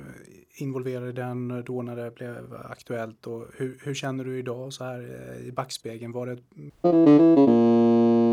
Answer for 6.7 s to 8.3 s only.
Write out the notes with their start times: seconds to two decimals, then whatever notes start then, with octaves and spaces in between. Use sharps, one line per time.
6.84 F3
6.92 E3
7.06 D3
7.19 E3
7.36 C#3
7.47 A#2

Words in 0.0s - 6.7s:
involverad i den då när det blev aktuellt. Och hur, hur känner du idag så här eh, i backspegeln? Var det ett